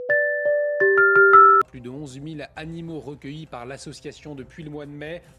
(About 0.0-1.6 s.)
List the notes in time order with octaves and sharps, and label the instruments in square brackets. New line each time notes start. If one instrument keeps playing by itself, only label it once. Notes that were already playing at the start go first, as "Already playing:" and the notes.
Already playing: [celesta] B4
D5 A6
D5
G4 A6
F6
G4 F6
E6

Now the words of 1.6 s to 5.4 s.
Plus de 11 000 animaux recueillis par l'association depuis le mois de mai.